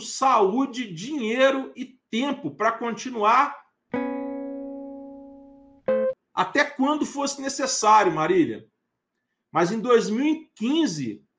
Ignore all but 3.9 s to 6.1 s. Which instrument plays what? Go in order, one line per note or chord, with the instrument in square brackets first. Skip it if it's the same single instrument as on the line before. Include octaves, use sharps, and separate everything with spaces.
[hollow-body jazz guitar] B3 C#4
[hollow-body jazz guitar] A3 [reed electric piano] C5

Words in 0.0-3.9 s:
saúde, dinheiro e tempo para continuar